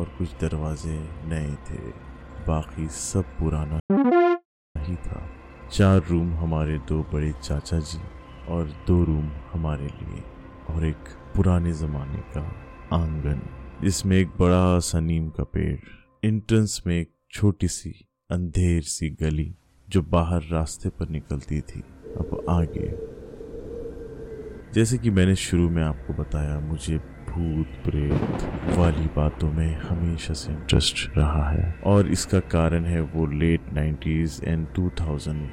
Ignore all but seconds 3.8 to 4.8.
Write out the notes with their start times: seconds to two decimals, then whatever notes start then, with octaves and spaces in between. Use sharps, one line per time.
3.90 G3
3.97 C#4
4.04 B3
4.11 F4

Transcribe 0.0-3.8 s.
कुछ दरवाजे नए थे। बाकी सब पुराना